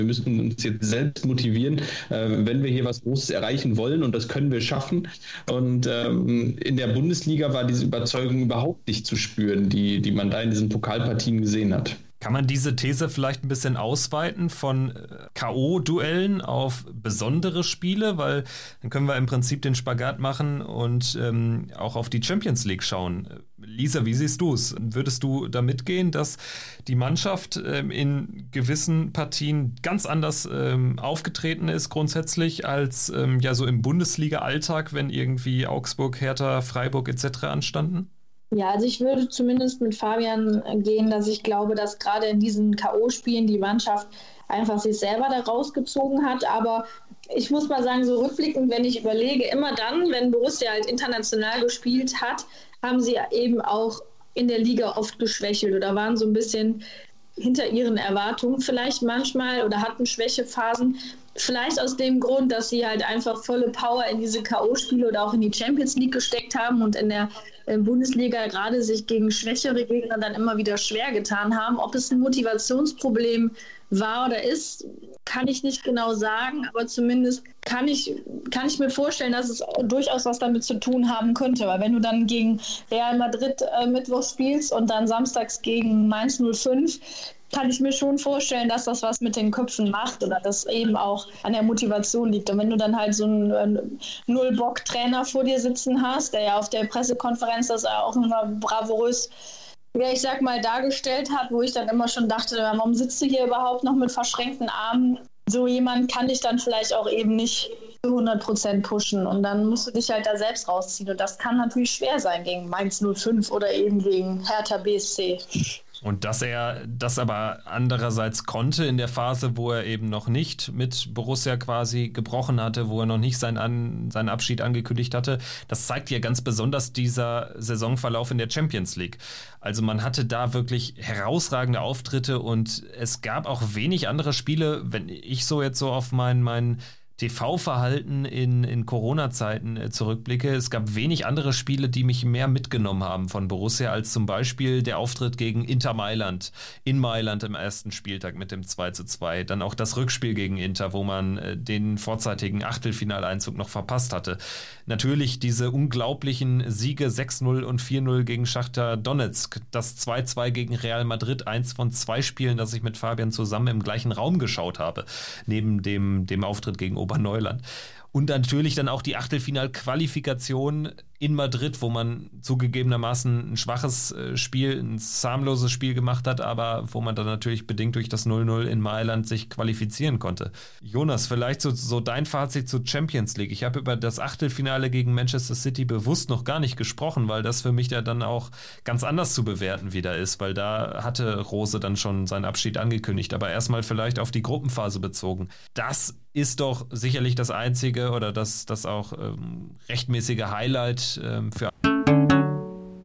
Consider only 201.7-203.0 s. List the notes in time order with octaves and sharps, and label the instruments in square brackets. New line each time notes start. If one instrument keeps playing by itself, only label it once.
[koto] A3 [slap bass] C#4
[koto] D3 [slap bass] C#4
[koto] F#3 [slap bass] C#4